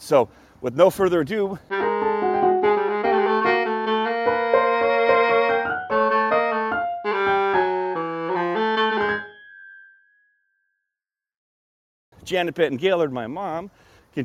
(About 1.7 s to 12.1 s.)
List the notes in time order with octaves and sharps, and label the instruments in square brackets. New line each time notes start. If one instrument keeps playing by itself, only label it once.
[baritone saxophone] G3
[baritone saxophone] G#3 [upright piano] A#4 A#5
[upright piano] A4 A5
F#4 F#5
G5
F#4 F#5
[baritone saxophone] G#3 [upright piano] G#4 G#5
[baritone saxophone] G3
G#3
[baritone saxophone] A#3 [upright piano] G4 G5
[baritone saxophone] A3
G#3
A3
A3
[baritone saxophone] A#3 [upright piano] F#4 F#5
[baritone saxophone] A3
A3
A#3
[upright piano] B4 B5
C5 C6
C#5 C#6
C5 C6
C#5 C#6
G5 G6
F6
F#5 F#6
[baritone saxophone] A3 [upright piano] C#5 C#6
[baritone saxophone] A3
[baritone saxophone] A#3 [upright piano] D#5 D#6
[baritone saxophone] A3
[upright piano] F5 F6
[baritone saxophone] G#3
G3
[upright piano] G5 G6
[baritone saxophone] F#3 [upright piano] G#5 G#6
[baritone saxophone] E3
F#3
F3
A3
A3
A3
[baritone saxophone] G#3 [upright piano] G6
[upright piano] G#6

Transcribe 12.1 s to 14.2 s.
Janet Benton Gaylord, my mom, can